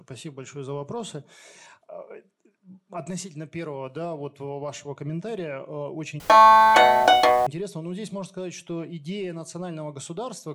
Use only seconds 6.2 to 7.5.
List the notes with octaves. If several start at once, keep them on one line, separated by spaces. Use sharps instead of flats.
A3
B2 F#5
F#5
B2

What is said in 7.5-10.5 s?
интересно. Ну, здесь можно сказать, что идея национального государства,